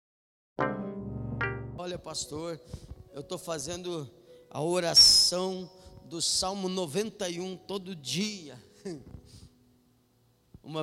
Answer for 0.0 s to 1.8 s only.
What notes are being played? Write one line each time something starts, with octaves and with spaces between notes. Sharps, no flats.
C2 D3 G3 G#3 C4
C#2 A#2
A#3 G4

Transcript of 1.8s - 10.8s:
Olha, pastor, eu estou fazendo a oração do Salmo 91 todo dia. Uma